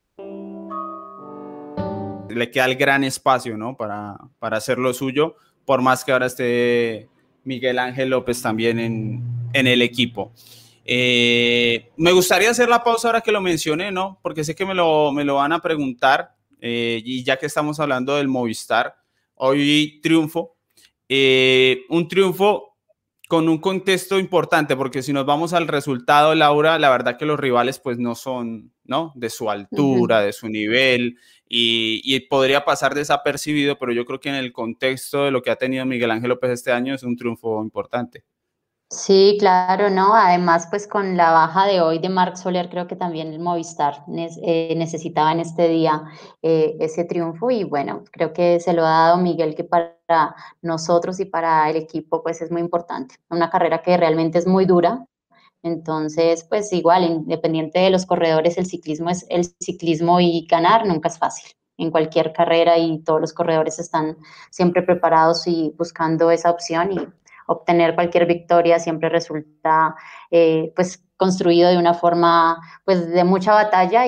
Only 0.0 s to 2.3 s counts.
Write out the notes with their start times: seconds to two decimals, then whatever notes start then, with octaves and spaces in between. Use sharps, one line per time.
0.19 F#2 G3 E4
0.69 D#5 C#6 D#6
1.18 B2 D3
1.77 G#2 D#3 F#3 D4 G4 C#5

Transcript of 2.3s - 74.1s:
le queda el gran espacio, ¿no? Para, para hacer lo suyo, por más que ahora esté Miguel Ángel López también en, en el equipo. Eh, me gustaría hacer la pausa ahora que lo mencioné, ¿no? Porque sé que me lo, me lo van a preguntar eh, y ya que estamos hablando del Movistar, hoy triunfo, eh, un triunfo con un contexto importante, porque si nos vamos al resultado, Laura, la verdad que los rivales pues no son, ¿no? De su altura, de su nivel, y, y, podría pasar desapercibido, pero yo creo que en el contexto de lo que ha tenido Miguel Ángel López este año es un triunfo importante. Sí, claro, ¿no? Además, pues con la baja de hoy de Marc Soler, creo que también el Movistar eh, necesitaba en este día eh, ese triunfo y bueno, creo que se lo ha dado Miguel, que para nosotros y para el equipo pues es muy importante. Una carrera que realmente es muy dura, entonces pues igual, independiente de los corredores, el ciclismo es el ciclismo y ganar nunca es fácil en cualquier carrera y todos los corredores están siempre preparados y buscando esa opción y obtener cualquier victoria siempre resulta eh, pues construido de una forma pues de mucha batalla